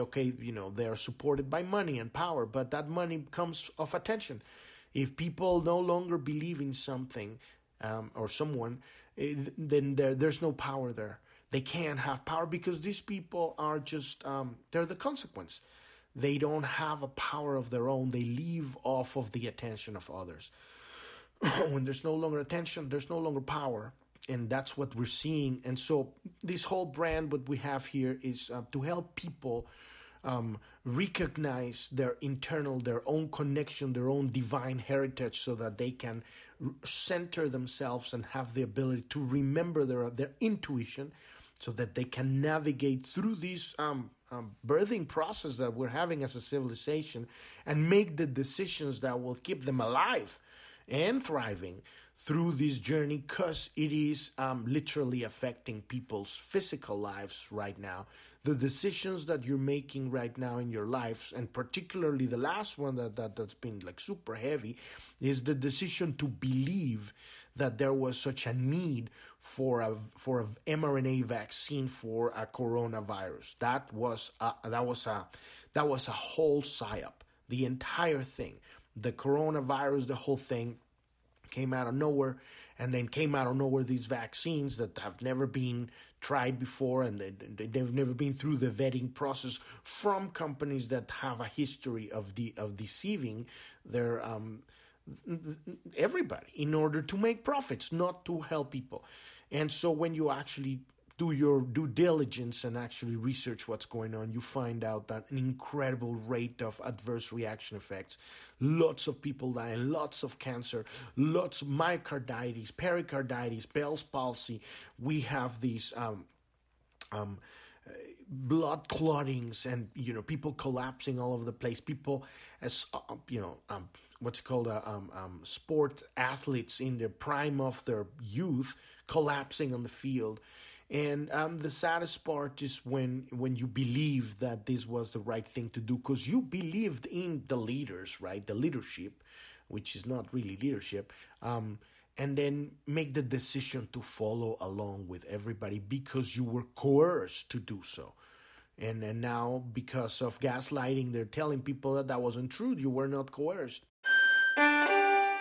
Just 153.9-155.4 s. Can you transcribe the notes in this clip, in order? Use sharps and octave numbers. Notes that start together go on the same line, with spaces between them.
G6
D4
G4